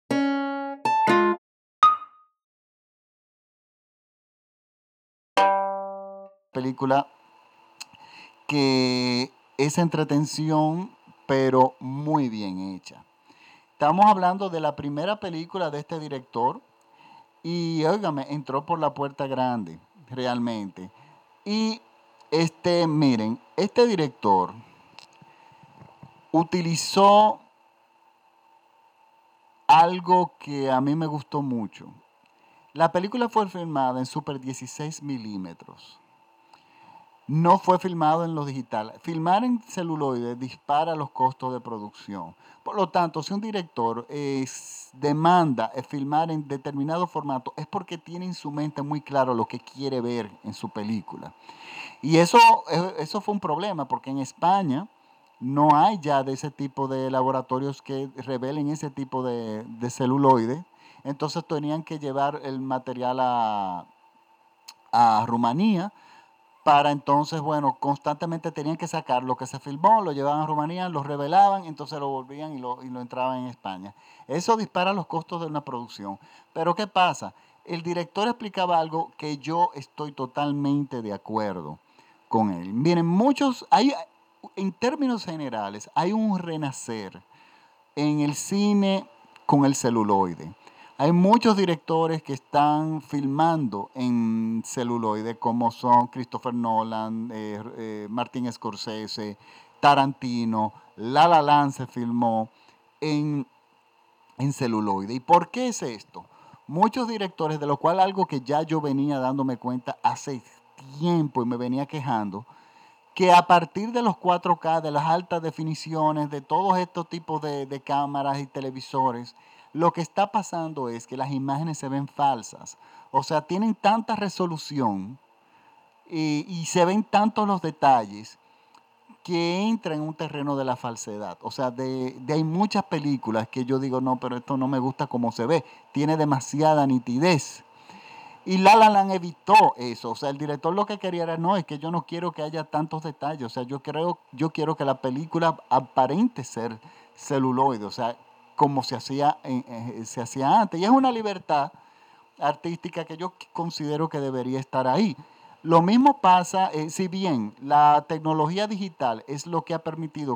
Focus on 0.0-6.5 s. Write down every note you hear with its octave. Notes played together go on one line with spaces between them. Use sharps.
C#4
A5
G#3 F4
D#6
G3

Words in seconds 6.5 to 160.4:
película que es entretención, pero muy bien hecha. Estamos hablando de la primera película de este director y, óigame, entró por la puerta grande, realmente. Y, este, miren, este director utilizó algo que a mí me gustó mucho. La película fue filmada en Super 16 milímetros no fue filmado en lo digital. Filmar en celuloide dispara los costos de producción. Por lo tanto, si un director demanda filmar en determinado formato, es porque tiene en su mente muy claro lo que quiere ver en su película. Y eso, eso fue un problema, porque en España no hay ya de ese tipo de laboratorios que revelen ese tipo de, de celuloide. Entonces tenían que llevar el material a Rumanía para entonces, bueno, constantemente tenían que sacar lo que se filmó, lo llevaban a Rumanía, lo revelaban, entonces lo volvían y lo, entraban en España. Eso dispara los costos de una producción. Pero ¿qué pasa? El director explicaba algo que yo estoy totalmente de acuerdo con él. Miren, muchos, hay, en términos generales, hay un renacer en el cine con el celuloide. Hay muchos directores que están filmando en celuloide, como son Christopher Nolan, eh, eh, Martin Scorsese, Tarantino, La La Land filmó en, en celuloide. ¿Y por qué es esto? Muchos directores, de lo cual algo que ya yo venía dándome cuenta hace tiempo y me venía quejando, que a partir de los 4K, de las altas definiciones, de todos estos tipos de, de cámaras y televisores, lo que está pasando es que las imágenes se ven falsas. O sea, tienen tanta resolución y, se ven tantos los detalles que entra en un terreno de la falsedad. O sea, de, hay muchas películas que yo digo, no, pero esto no me gusta como se ve. Tiene demasiada nitidez. Y La evitó eso. O sea, el director lo que quería era, no, es que yo no quiero que haya tantos detalles. O sea, yo, creo, yo quiero que la película aparente ser celuloide. O sea, como se hacía, se hacía antes. Y es una libertad artística que yo considero que debería estar ahí. Lo mismo pasa, eh, si bien la tecnología digital es lo que ha permitido